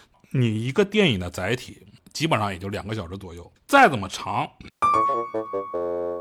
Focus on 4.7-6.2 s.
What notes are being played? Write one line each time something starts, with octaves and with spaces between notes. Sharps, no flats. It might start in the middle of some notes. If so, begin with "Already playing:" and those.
D6
A2 C#6
C#3
A#2
A2
G2
F2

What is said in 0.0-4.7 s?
你一个电影的载体。基本上也就两个小时左右，再怎么长，